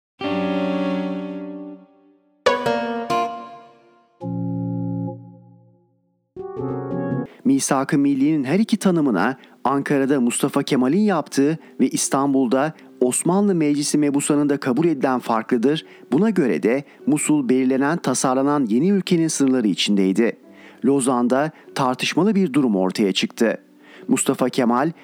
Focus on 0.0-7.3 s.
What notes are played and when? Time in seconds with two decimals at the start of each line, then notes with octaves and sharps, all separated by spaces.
0.21 F#3 C#4 D4 G4
2.46 B3 B4 C#5
2.66 A#3 D5
3.10 A#3 D4 F4
4.22 A#2 F3 C#4
6.37 F#4 G4
6.57 C3 C4 C#4 F#4 G#4 A4
6.68 C4 F#4 A#4
6.91 F3 B3 C#4 F#4 C#5
7.11 C#3 A#3 B3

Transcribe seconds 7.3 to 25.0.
Misak-ı Milli'nin her iki tanımına Ankara'da Mustafa Kemal'in yaptığı ve İstanbul'da Osmanlı Meclisi mebusanında kabul edilen farklıdır. Buna göre de Musul belirlenen tasarlanan yeni ülkenin sınırları içindeydi. Lozan'da tartışmalı bir durum ortaya çıktı. Mustafa Kemal,